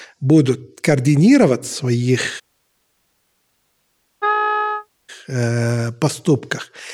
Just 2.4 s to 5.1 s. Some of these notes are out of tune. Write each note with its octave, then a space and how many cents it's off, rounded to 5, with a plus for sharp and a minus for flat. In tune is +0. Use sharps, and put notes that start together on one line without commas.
G#4 +30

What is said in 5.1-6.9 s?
э, поступках,